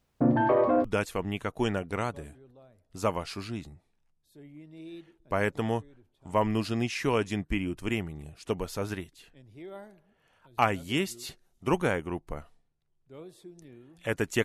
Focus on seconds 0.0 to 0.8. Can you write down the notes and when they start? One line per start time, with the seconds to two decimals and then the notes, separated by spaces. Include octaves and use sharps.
0.21 B2 D3 A#3 C4 D4 F4
0.35 A#2 E4 A5 G6
0.49 F4 G4 B4 D5 D#5 C#6
0.67 B3 D#4 C5 F5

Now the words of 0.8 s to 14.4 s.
дать вам никакой награды за вашу жизнь. Поэтому вам нужен еще один период времени, чтобы созреть. А есть другая группа. Это те,